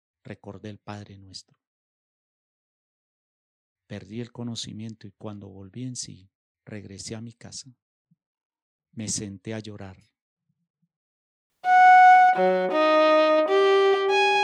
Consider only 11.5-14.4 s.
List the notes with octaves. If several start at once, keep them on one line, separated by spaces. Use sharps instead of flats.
F#5
F#3
D#4
G4
G#5